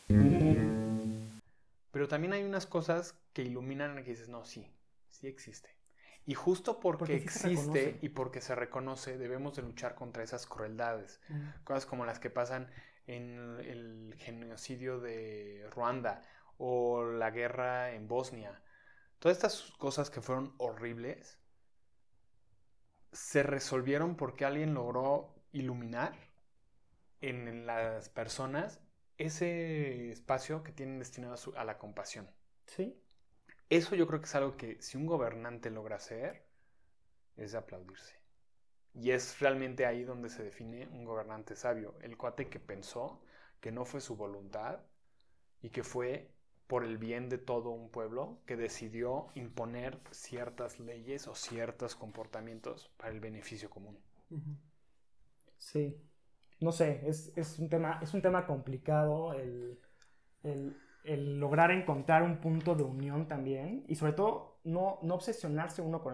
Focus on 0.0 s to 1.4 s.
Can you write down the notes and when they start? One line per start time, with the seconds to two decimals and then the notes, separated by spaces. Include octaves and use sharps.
0.10 G#2
0.20 C#3
0.30 F3
0.41 D#3
0.51 A2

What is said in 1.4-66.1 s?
Pero también hay unas cosas que iluminan y que dices, no, sí, sí existe. Y justo porque, existe y porque se reconoce, debemos de luchar contra esas crueldades. Cosas como las que pasan en el genocidio de Ruanda o la guerra en Bosnia Todas estas cosas que fueron horribles se resolvieron porque alguien logró iluminar en las personas ese espacio que tienen destinado a, la compasión. Sí. Eso yo creo que es algo que si un gobernante logra hacer, es de aplaudirse. Y es realmente ahí donde se define un gobernante sabio, el cuate que pensó que no fue su voluntad y que fue por el bien de todo un pueblo que decidió imponer ciertas leyes o ciertos comportamientos para el beneficio común. Sí, no sé, es, un, tema, es un tema complicado el, lograr encontrar un punto de unión también y sobre todo no, no obsesionarse uno con